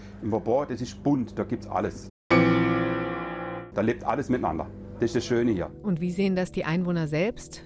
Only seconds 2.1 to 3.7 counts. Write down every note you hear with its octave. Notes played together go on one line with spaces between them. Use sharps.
A#1 E3 C4 D6 C#7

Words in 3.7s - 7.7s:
Da lebt alles miteinander. Das ist das Schöne hier. Und wie sehen das die Einwohner selbst?